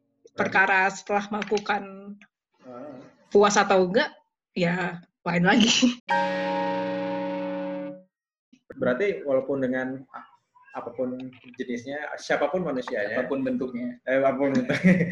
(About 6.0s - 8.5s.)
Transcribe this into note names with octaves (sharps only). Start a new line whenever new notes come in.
D3 F#3 A#4 G#5 A#5 G6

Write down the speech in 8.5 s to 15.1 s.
Berarti walaupun dengan apa pun jenisnya, siapa pun manusianya, apa pun bentuknya eh, apa pun bentuknya,